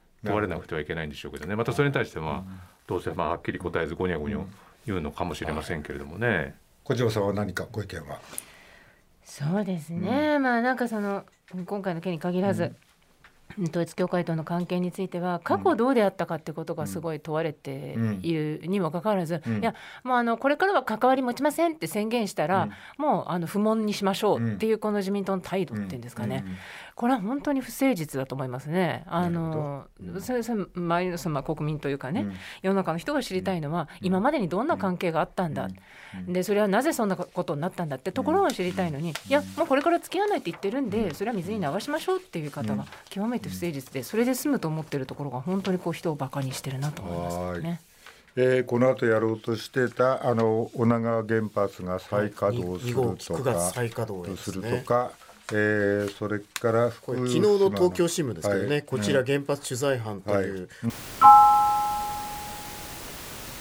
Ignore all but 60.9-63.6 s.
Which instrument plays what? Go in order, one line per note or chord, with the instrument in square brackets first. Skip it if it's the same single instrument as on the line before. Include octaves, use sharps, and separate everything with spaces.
[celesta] G#5 C6 E6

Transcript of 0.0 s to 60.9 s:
問われなくてはいけないんでしょうけどね。またそれに対してはどうせまあはっきり答えずごにゃごにゃ言うのかもしれませんけれどもね。小島さんは何かご意見は？そうですね、まあなんかその今回の件に限らず、統一教会との関係については過去どうであったかってことがすごい問われているにもかかわらず、うん、いやもうあのこれからは関わり持ちません。って宣言したら、うん、もうあの不問にしましょうっていうこの自民党の態度っていうん。ですかね、これは本当に不誠実だと思いますね。あのそれそれ周りのその国民というかね、世の中の人が知りたいのは、今までにどんな関係があったんだ、でそれはなぜそんなことになったんだってところを知りたいのに、いやもうこれから付き合わないって言ってるんでそれは水に流しましょうっていう方が極めて不誠実でそれで済むと思ってるところが本当にこう人をバカにしてるなと思いますね。えー、この後やろうとしてたあの女川原発が再稼働するとか、再稼働するとか、えー、それからこれ昨日の東京新聞ですけどね、はい、こちら原発取材班という、はい。